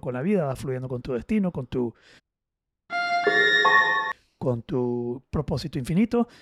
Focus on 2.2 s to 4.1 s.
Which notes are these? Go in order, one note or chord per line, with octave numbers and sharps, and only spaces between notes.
F5
G#4 A6 A#6
A5 C#6